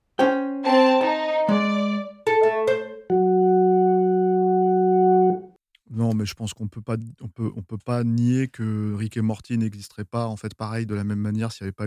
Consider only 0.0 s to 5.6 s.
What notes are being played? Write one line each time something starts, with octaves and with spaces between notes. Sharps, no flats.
C#4 C5 G5
C4 A5
D#4 A5
G#3 D5
A4
A3
C5
F#3 F#4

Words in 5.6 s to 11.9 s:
Non, mais je pense qu'on peut pas, on peut, on peut pas nier que Rick et Morty n'existeraient pas en fait pareil de la même manière s'il n'y avait pas